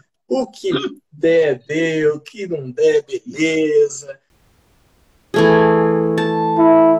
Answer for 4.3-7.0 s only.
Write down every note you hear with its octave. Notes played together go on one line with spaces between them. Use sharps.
E3 A3 G#4
A5
E4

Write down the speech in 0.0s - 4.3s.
o que der, deu, o que não der, beleza.